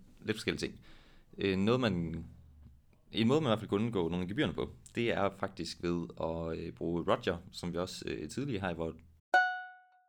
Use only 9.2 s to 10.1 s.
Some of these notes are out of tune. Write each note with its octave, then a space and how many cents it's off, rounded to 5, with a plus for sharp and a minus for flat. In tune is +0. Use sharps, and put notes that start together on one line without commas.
F#5 -10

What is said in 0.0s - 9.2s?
lidt forskellige ting. Øh, noget man, en måde man i hvert fald kunne undgå nogle gebyrerne på, det er faktisk ved at øh, bruge Roger, som vi også øh, tidligere har i vores